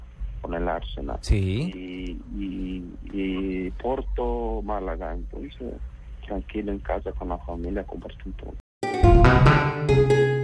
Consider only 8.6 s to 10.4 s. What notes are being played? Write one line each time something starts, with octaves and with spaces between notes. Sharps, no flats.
G4
F#4
G#2 F4
A#2
B2 F#4
C#3
D3 G4
C3 G#4
G#4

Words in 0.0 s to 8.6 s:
con el Arsenal. Sí. Y, y, y Porto, Málaga, entonces tranquilo en casa con la familia compartiendo.